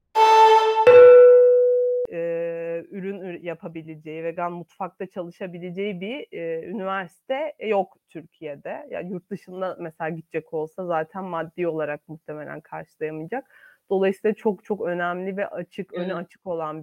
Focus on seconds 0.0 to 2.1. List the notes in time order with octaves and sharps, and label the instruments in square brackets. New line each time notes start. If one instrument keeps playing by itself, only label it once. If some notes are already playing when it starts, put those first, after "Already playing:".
[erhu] A4
[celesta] B4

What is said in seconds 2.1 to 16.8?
eee, ürün ür yapabileceği, vegan mutfakta çalışabileceği bir, eee, üniversite yok Türkiye'de. Ya, yurt dışında mesela gidecek olsa zaten maddi olarak muhtemelen karşılayamayacak. Dolayısıyla çok çok önemli ve açık, Evet. açık olan